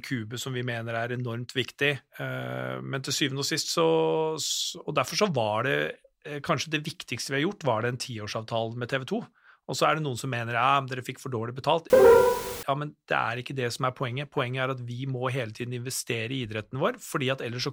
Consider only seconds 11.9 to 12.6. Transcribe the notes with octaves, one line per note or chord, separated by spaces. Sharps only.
C5
G4
A#4
B4